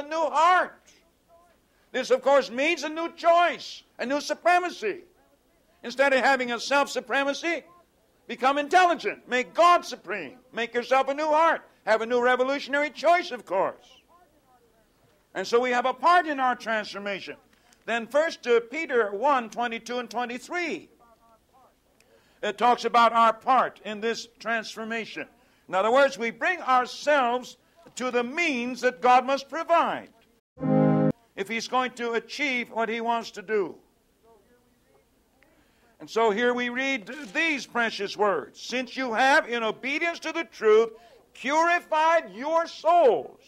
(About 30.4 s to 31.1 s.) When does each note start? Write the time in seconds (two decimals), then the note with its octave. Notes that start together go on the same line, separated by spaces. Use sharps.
30.59 D#3 G#3 C4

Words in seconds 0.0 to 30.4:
a new heart. This, of course, means a new choice, a new supremacy. Instead of having a self supremacy, become intelligent. Make God supreme. Make yourself a new heart. Have a new revolutionary choice, of course. And so we have a part in our transformation. Then first Peter 1, 22 and 23. It talks about our part in this transformation. In other words, we bring ourselves to the means that God must provide